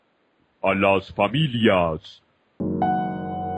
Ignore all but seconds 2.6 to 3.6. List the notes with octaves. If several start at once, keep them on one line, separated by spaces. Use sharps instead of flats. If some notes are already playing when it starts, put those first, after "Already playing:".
Already playing: F#1 F#2 D#3 G#3
F#5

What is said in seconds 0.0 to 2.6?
A las familias